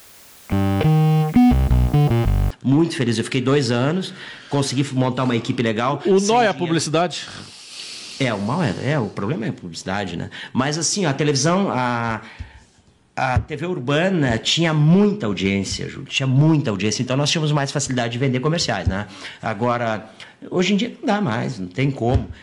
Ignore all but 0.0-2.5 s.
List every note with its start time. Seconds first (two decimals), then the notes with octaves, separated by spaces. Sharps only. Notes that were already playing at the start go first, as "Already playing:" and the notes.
0.52 G2
0.84 D#3
1.36 B3
1.51 C2
1.70 B1
1.94 D3
2.10 A#2
2.25 G1